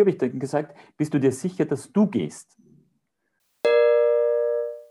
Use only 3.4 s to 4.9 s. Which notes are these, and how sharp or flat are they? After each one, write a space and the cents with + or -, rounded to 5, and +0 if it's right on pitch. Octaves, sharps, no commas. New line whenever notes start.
A#4 +25 D5 +20